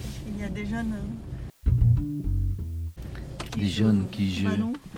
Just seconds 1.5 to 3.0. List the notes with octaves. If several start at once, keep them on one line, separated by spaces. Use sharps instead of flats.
E2 B2
F2 A#2
D3
F#1 D#4
E2